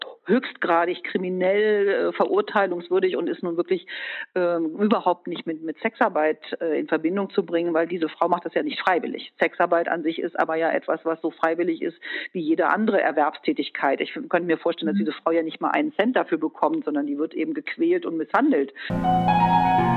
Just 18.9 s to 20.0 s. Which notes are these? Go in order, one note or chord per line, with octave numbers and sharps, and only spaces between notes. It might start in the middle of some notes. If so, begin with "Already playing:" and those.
Already playing: A#2 F3 G#3 C4
F#5
G#5
A#5
G#5
F#5
C3 F3 A#3 F4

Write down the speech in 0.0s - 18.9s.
höchstgradig kriminell äh, verurteilungswürdig und ist nun wirklich äh, überhaupt nicht mit, mit Sexarbeit äh, in Verbindung zu bringen, weil diese Frau macht das ja nicht freiwillig. Sexarbeit an sich ist aber ja etwas, was so freiwillig ist wie jede andere Erwerbstätigkeit. Ich könnte mir vorstellen, dass mhm. diese Frau ja nicht mal einen Cent dafür bekommt, sondern die wird eben gequält und misshandelt.